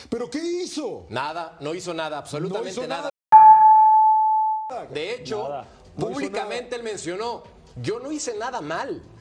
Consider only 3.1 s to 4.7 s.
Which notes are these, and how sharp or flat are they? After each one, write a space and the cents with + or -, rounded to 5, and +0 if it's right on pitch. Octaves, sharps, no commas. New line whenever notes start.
A5 -20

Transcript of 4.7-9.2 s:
nada. De hecho, Nada. No públicamente nada. él mencionó, yo no hice nada mal.